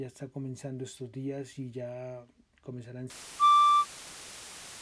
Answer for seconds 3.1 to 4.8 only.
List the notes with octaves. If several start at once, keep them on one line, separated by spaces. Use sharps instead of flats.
D6